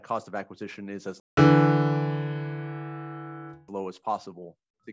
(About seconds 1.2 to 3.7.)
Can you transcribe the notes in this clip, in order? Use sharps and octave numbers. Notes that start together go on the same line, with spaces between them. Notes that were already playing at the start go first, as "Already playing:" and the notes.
D3 E3